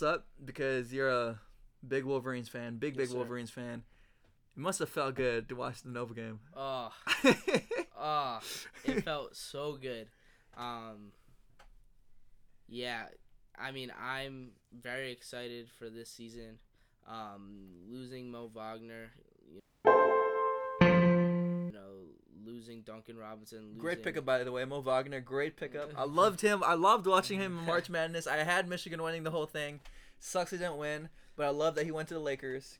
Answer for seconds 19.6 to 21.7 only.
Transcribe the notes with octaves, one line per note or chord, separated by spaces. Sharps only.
A4 C5
F3 B6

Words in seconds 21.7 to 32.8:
know, losing Duncan Robinson. Losing, Great pickup, by the way, Mo Wagner. Great pickup. I loved him. I loved watching him in March Madness. I had Michigan winning the whole thing. Sucks he didn't win, but I love that he went to the Lakers.